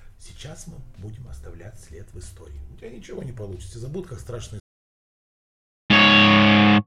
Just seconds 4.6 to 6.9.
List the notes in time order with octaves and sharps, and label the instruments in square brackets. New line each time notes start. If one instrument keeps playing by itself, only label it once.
[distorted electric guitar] G#2 C#5